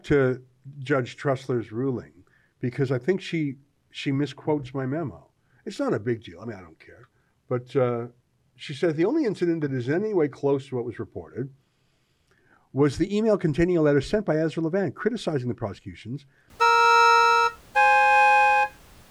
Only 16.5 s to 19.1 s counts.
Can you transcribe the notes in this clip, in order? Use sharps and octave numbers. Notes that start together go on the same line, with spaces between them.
A#4 E6
C5 G#5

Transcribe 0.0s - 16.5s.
to Judge Trussler's ruling because I think she she misquotes my memo. It's not a big deal. I mean, I don't care. But uh, she says the only incident that is in any way close to what was reported was the email containing a letter sent by Ezra Levant criticizing the prosecutions